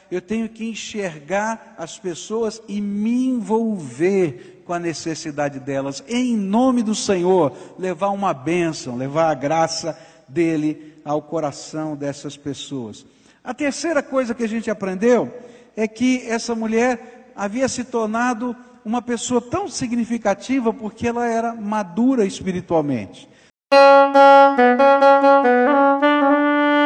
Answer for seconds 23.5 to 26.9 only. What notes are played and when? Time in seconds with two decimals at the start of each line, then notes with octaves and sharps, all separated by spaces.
23.72 C#4
24.15 C#4
24.58 B3
24.79 C#4
25.02 C#4
25.22 C#4
25.44 B3
25.67 D4
25.73 C#4
26.02 D4
26.22 C#4
26.30 D4